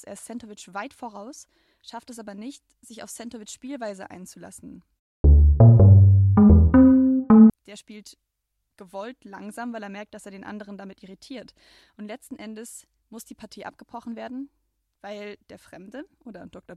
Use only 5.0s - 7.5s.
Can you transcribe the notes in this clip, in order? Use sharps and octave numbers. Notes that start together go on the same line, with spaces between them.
D2
A#2
G2
G#3
E2
C4
A3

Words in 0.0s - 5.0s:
Er ist Sentovic weit voraus, schafft es aber nicht, sich auf Sentovic Spielweise einzulassen.